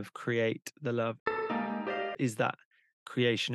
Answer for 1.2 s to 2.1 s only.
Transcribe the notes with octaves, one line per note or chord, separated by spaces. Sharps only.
A4
G3 G#3 A#3 D#4
G4 C5 D5 D#5 F5